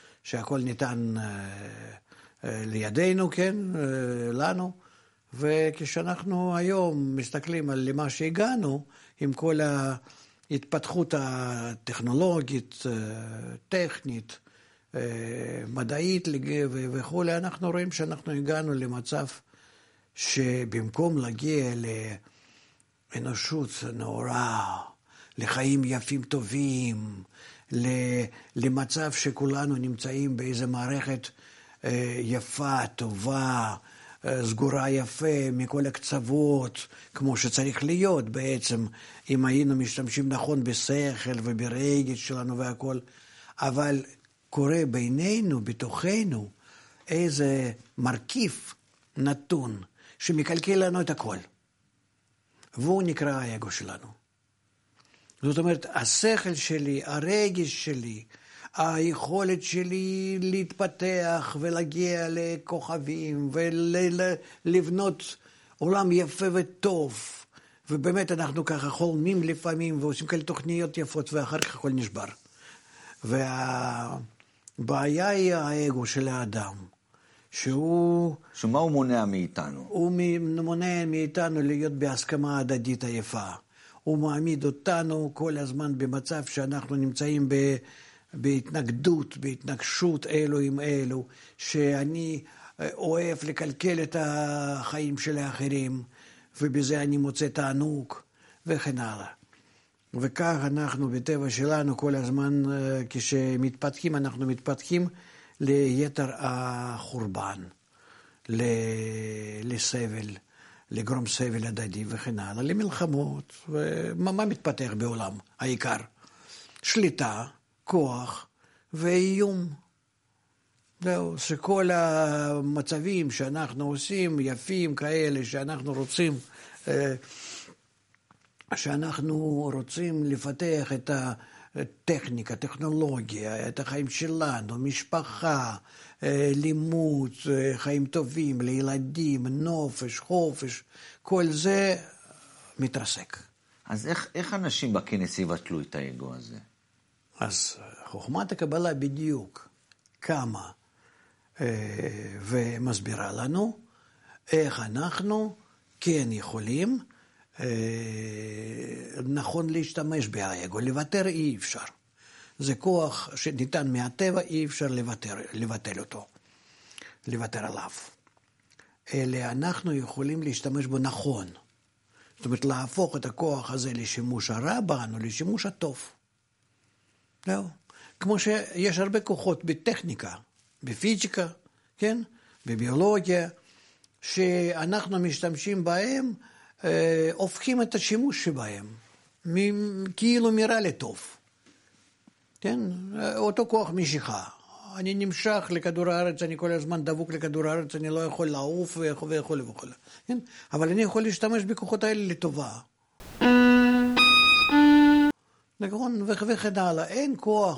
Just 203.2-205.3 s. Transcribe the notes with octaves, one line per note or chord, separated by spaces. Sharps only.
B3
D#6
D4